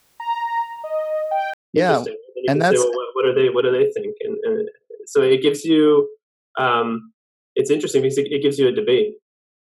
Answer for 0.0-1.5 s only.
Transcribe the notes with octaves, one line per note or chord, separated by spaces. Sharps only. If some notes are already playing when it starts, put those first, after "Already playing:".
A#5
D#5
G5